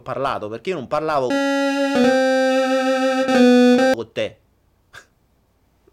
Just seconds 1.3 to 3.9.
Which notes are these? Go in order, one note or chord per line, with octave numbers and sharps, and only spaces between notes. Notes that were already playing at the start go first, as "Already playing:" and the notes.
Already playing: C#4
B3
C4
C4
B3
C4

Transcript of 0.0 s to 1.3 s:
parlato? Perché io non parlavo